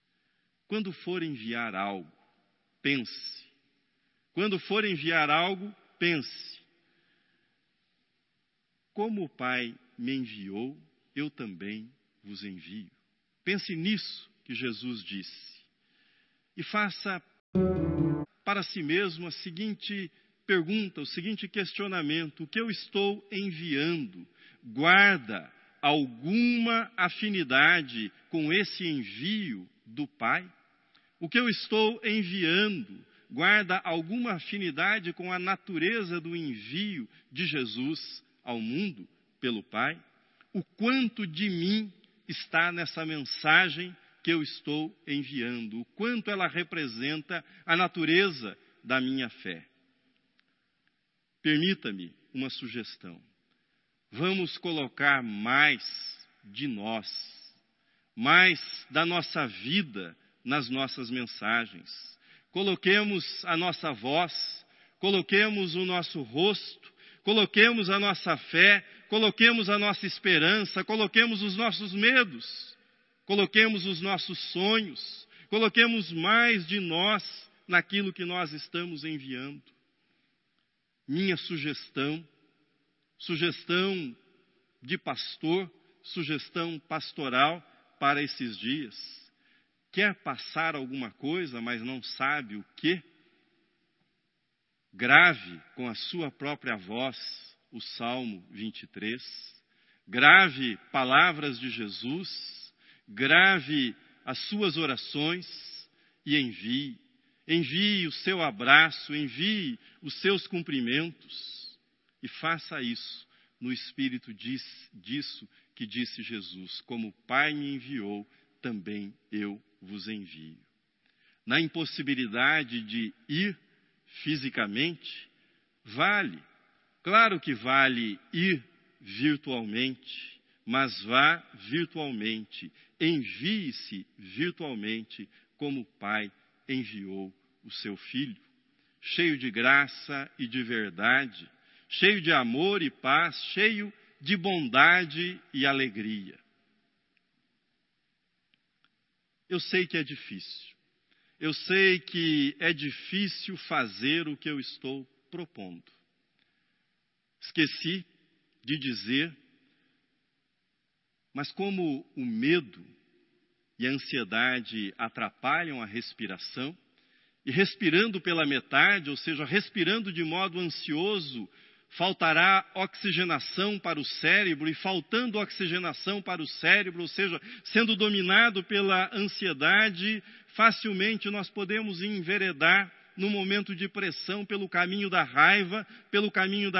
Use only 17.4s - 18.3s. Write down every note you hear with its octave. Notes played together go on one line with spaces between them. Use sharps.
E2 F#3
D3 E3
D3 E3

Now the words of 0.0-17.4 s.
Quando for enviar algo, pense. Quando for enviar algo, pense. Como o Pai me enviou, eu também vos envio. Pense nisso que Jesus disse. E faça